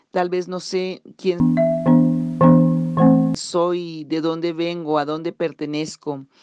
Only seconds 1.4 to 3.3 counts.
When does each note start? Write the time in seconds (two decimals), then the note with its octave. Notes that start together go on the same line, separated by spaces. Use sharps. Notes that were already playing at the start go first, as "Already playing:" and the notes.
Already playing: E3 B3 D4
1.57 E5
1.86 E3 B3 D4
2.41 E3 B3 D4
2.97 E3 A3 C4 C5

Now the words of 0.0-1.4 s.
Tal vez no sé quién